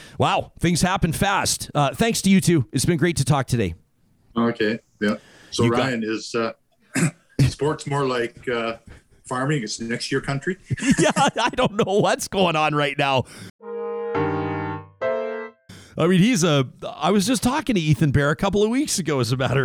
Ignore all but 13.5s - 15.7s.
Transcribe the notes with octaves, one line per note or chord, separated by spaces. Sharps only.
G#3 A#4
G2 D#3
A#3 A4 C5 E5